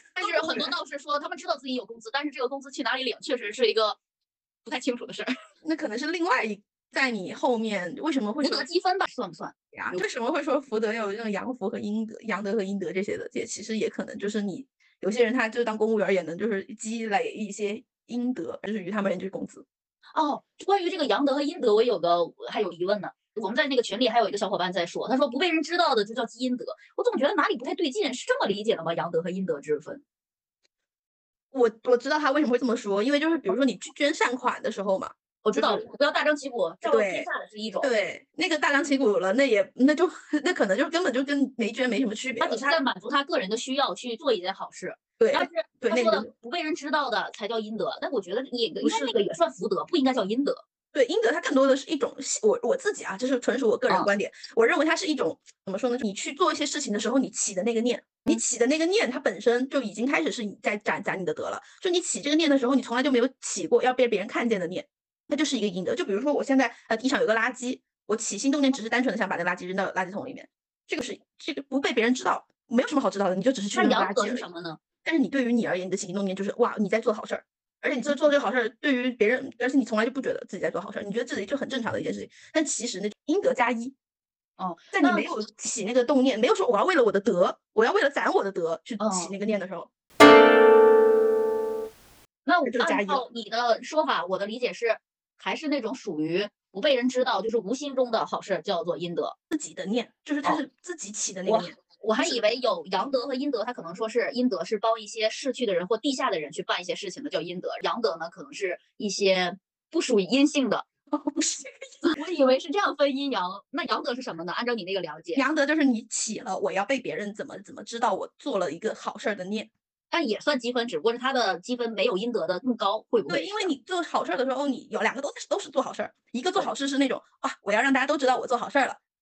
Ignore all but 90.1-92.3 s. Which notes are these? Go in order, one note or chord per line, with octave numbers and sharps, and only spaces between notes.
A3 A#3 C4 D4 A4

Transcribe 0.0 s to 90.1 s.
但是很多道士说，他们知道自己有工资，但是这个工资去哪里领，确实是一个不太清楚的事儿。那可能是另外一，在你后面为什么会福德积分吧，算不算？呀？为什么会说福德有这种阳福和阴德、阳德和阴德这些的？也其实也可能就是你有些人他就当公务员也能就是积累一些阴德，就是与他们而言就是工资。哦，关于这个阳德和阴德，我有个还有疑问呢。我们在那个群里还有一个小伙伴在说，他说不被人知道的就叫积阴德，我总觉得哪里不太对劲，是这么理解的吗？阳德和阴德之分？我我知道他为什么会这么说，因为就是比如说你去捐善款的时候嘛，我知道不要大张旗鼓，照对天下的是一种，对，那个大张旗鼓了，那也那就那可能就根本就跟没捐没什么区别。他只是在满足他个人的需要去做一件好事。对但是对，他说那个的不被人知道的才叫阴德，但我觉得也应该那个也算福德，不应该叫阴德。对阴德，它更多的是一种我我自己啊，这是纯属我个人啊观点，我认为它是一种怎么说呢？你去做一些事情的时候，你起的那个念，你起的那个念，它本身就已经开始是你在攒攒你的德了。就你起这个念的时候，你从来就没有起过要被别人看见的念，它就是一个阴德。就比如说我现在呃地上有个垃圾，我起心动念只是单纯的想把那个垃圾扔到垃圾桶里面，这个是这个不被别人知道，没有什么好知道的，你就只是去扔垃圾而已。是什么呢？但是你对于你而言，你的起心动念就是哇，你在做好事儿，而且你做做这个好事儿，对于别人，而且你从来就不觉得自己在做好事儿，你觉得自己就很正常的一件事情。但其实那阴德加一，哦，在你没有起那个动念，没有说我要为了我的德，我要为了攒我的德去哦起那个念的时候，